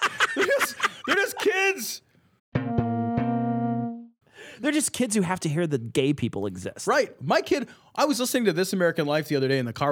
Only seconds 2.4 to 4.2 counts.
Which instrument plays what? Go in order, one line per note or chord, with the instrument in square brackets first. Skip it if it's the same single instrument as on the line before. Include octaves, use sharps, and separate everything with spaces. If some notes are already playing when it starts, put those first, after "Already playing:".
[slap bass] A#2 C#3 C4 [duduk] A#3
[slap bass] A2
B2 C4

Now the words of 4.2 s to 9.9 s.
They're just kids who have to hear that gay people exist. Right. My kid, I was listening to This American Life the other day in the car